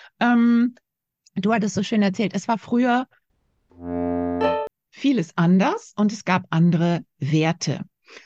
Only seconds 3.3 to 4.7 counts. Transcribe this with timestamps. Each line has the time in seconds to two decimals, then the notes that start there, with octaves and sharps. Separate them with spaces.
3.72 F2
4.41 A4 D5 D#5